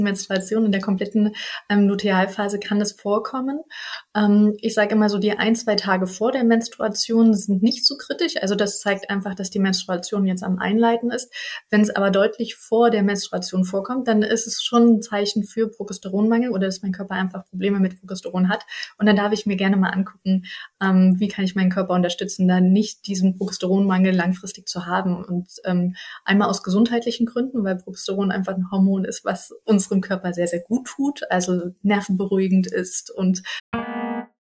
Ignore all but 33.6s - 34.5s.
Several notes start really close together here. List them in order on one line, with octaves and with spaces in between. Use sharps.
A#3 G#3 B3